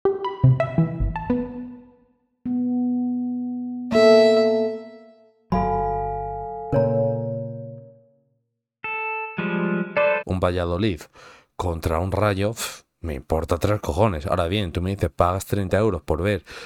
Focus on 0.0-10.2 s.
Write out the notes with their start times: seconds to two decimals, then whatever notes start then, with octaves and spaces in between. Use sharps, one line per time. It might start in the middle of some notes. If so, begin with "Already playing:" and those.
0.05 G4
0.25 B5
0.44 C3
0.60 E5
0.78 E3
1.00 G1
1.16 A5
1.30 B3
2.46 B3
3.92 A#3 A4 E5
5.52 G1 C2 F#3 A4 F5 G#5 B5
6.72 A#2 C#3 A#4 C#5 A#5
8.84 A4
9.38 F3 G3 G#3
9.97 A4 B4 C5 D5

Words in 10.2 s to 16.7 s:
un Valladolid contra un Rayo, me importa tres cojones. Ahora bien, tú me dices, pagas 30 euros por ver